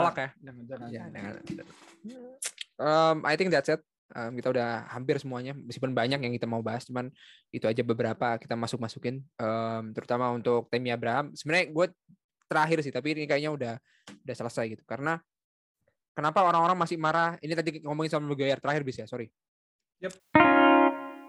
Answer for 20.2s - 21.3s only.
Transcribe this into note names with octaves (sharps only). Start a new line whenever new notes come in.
C#4 D#4 F4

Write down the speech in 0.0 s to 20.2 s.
nolak ya? Jangan, jangan. Ya, jangan. Um, I think that's it. Um, kita udah hampir semuanya, meskipun banyak yang kita mau bahas, cuman itu aja beberapa kita masuk masukin, um, terutama untuk Temi Abraham. Sebenarnya gue terakhir sih, tapi ini kayaknya udah udah selesai gitu. Karena kenapa orang-orang masih marah? Ini tadi ngomongin sama Maguire terakhir bisa, sorry. Yep.